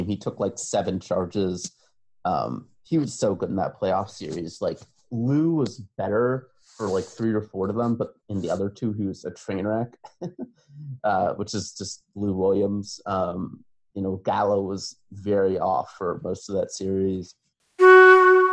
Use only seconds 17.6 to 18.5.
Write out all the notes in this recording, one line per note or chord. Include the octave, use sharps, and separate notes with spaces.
F#4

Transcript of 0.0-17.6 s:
He took like seven charges. Um, he was so good in that playoff series. Like Lou was better for like three or four of them, but in the other two, he was a train wreck, uh, which is just Lou Williams. Um, you know, Gallo was very off for most of that series,